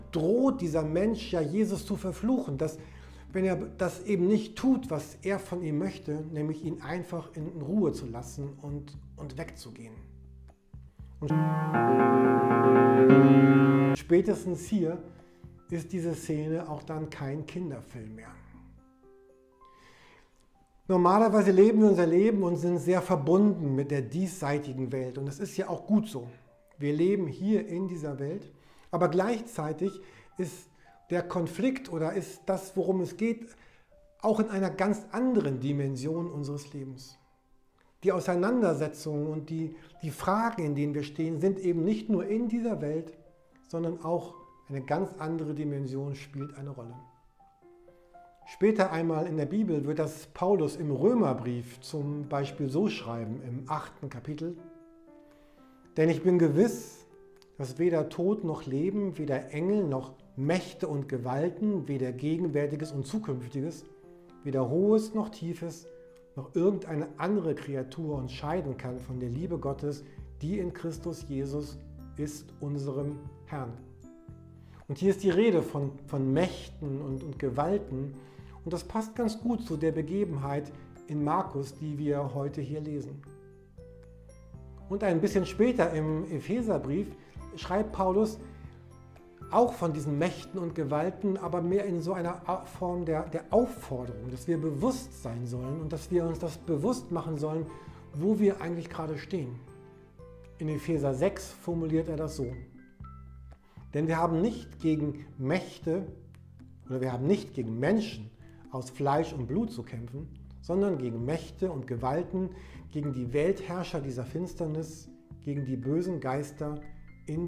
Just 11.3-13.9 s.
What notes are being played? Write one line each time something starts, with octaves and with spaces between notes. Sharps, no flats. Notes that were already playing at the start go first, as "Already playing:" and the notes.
Already playing: D#3 F3
A#2
C3
A#2
C3
A#2
C3
A#2
C3
A#2
C3
C#3
C3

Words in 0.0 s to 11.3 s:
droht dieser Mensch ja Jesus zu verfluchen, dass wenn er das eben nicht tut, was er von ihm möchte, nämlich ihn einfach in Ruhe zu lassen und, und wegzugehen. Und